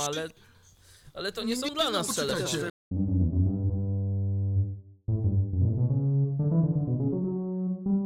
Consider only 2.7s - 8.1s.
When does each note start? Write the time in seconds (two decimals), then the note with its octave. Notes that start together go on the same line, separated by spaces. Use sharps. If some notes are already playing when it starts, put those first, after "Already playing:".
2.91 F#2
2.96 G2
3.08 F#2
3.20 E2
3.32 F#2
3.46 G2
3.69 G2
5.08 A2
5.24 G2
5.53 F#2
5.61 B2
5.66 A2
5.78 B2
5.90 C#3
6.39 D3
6.51 E3
6.63 D3
6.75 D3
6.87 B2
7.00 C#3
7.12 F#3
7.24 F#3
7.86 G3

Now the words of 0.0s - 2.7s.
ale, ale to nie są Nie, dla no, nas też telefony.